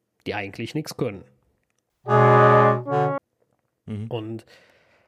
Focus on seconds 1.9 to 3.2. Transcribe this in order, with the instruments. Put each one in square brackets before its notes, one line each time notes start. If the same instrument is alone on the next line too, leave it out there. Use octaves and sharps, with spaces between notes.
[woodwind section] B2 [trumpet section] G#3 C#4 G#4 D5 F#5
[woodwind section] B2 D3 [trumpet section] C#4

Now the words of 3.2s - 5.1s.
Mhm. Und